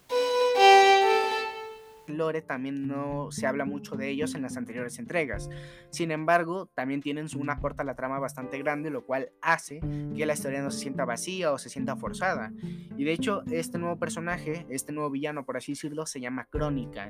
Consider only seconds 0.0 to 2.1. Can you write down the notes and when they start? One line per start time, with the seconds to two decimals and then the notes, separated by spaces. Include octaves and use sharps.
0.12 B4
0.57 G4
1.03 A4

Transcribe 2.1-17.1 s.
el lore, también no se habla mucho de ellos en las anteriores entregas. Sin embargo, también tienen una aporta a la trama bastante grande, lo cual hace que la historia no se sienta vacía o se sienta forzada. Y de hecho, este nuevo personaje, este nuevo villano, por así decirlo, se llama Crónica,